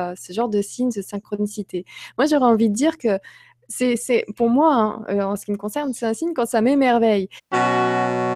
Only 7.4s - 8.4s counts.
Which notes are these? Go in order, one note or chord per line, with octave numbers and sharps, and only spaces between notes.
B2 F#3 C#4 F#4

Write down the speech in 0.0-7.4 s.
ce genre de signe, de synchronicité? Moi j'aurais envie de dire que c'est pour moi, hein, euh, en ce qui me concerne, c'est un signe quand ça m'émerveille.